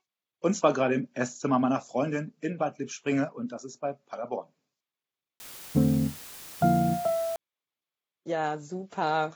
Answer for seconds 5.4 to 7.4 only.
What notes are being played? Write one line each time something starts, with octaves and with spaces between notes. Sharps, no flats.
E2 D3 A3 C4
F2 D3 F3 A#3 E4 F5
E5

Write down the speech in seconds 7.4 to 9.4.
Ja, super.